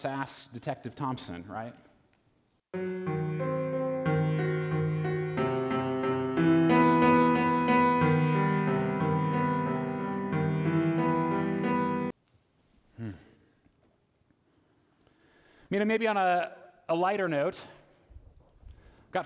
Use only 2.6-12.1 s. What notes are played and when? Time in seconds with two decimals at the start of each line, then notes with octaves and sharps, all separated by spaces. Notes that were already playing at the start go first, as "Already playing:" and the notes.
2.74 F#3
3.06 D#3
3.40 C4
3.73 C4
4.06 D#3
4.39 F#4
4.71 D#3
5.04 F#4
5.37 C3
5.71 C3
6.03 C3
6.37 E3
6.69 B3
7.02 B3
7.35 B3
7.68 B3
8.01 D#3
8.35 G3
8.67 C3
9.00 D#3
9.33 B3
9.66 C3
9.99 G3
10.32 D#3
10.65 E3
10.98 B3
11.31 G3
11.64 B3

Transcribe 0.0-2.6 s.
ask Detective Thompson, right?